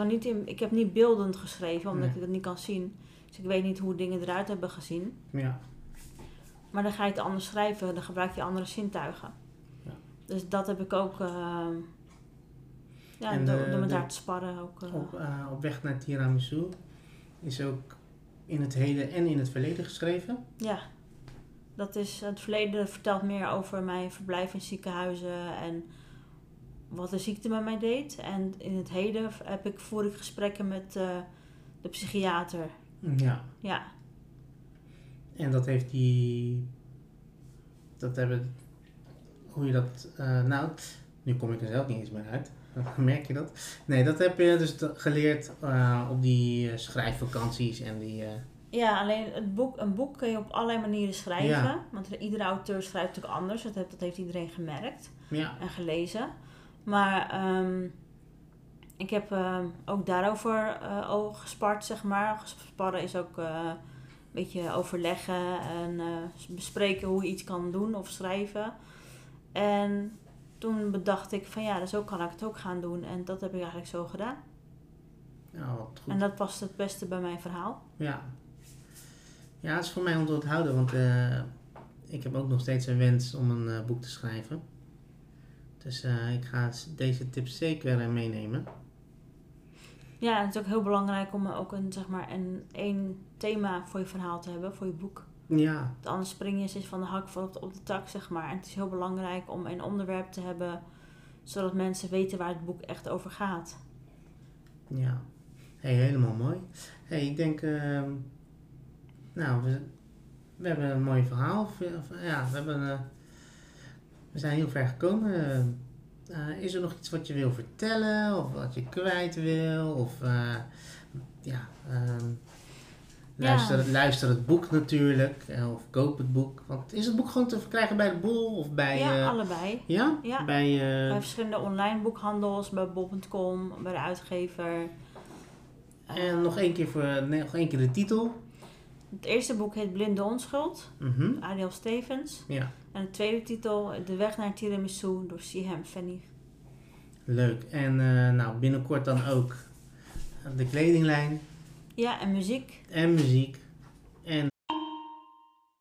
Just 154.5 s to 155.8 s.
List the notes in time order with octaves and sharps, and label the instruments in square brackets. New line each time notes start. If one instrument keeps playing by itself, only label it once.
[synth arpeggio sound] D#4 E4 [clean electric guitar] A#5 C6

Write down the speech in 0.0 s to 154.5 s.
wel niet in, ik heb niet beeldend geschreven, omdat Nee. ik het niet kan zien. Dus ik weet niet hoe dingen eruit hebben gezien. Ja. Maar dan ga je het anders schrijven, dan gebruik je andere zintuigen. Ja. Dus dat heb ik ook, ehm, ja, En door, de- door met haar te sparren ook. eh, Op, eh, op weg naar Tiramisu is ook in het heden en in het verleden geschreven. Ja, dat is het verleden vertelt meer over mijn verblijf in ziekenhuizen en wat de ziekte met mij deed. En in het heden heb ik, voer ik gesprekken met eh, de psychiater Ja. Ja, En dat heeft die. Dat hebben. Hoe je dat. eh, nou, nu kom ik er zelf niet eens meer uit. Merk je dat? Nee, dat heb je dus geleerd eh, op die schrijfvakanties en die. Ja, alleen het boek, een boek kun je op allerlei manieren schrijven. Ja. Want iedere auteur schrijft natuurlijk anders. Dat heeft, dat heeft iedereen gemerkt ja. en gelezen. Maar ehm, ik heb ehm, ook daarover eh, al gespart, zeg maar. Sparren is ook eh, een beetje overleggen en eh, bespreken hoe je iets kan doen of schrijven. En toen bedacht ik van ja, dus zo kan ik het ook gaan doen. En dat heb ik eigenlijk zo gedaan. Wat goed. En dat past het beste bij mijn verhaal. Ja. Ja, het is voor mij om te onthouden, want ik heb ook nog steeds een wens om een boek te schrijven. Dus eh, ik ga deze tips zeker meenemen. Ja, en het is ook heel belangrijk om ook een, zeg maar, een één thema voor je verhaal te hebben, voor je boek. Ja, Want anders spring je steeds van de hak van op de, op de tak, zeg maar. En het is heel belangrijk om een onderwerp te hebben, zodat mensen weten waar het boek echt over gaat. ja. Hey, helemaal mooi. Hey, ik denk, ehm, nou, we, we hebben een mooi verhaal. Ve- Ja, we, hebben, eh, we zijn heel ver gekomen. Eh, is er nog iets wat je wil vertellen of wat je kwijt wil? Of eh, ja, ehm, luister, luister het boek natuurlijk eh, of koop het boek. Want is het boek gewoon te verkrijgen bij de bol of bij... ja, allebei. ja? Ja. Bij, Bij verschillende online boekhandels, bij bol.com, bij de uitgever. en nog één keer voor nee, nog één keer de titel. Het eerste boek heet Blinde Onschuld, Mhm. Ariel Stevens. Ja, En de tweede titel, De Weg naar Tiramisu, door Sihem Fanny. leuk. En eh, nou, binnenkort dan ook de kledinglijn Ja, en muziek. en muziek. En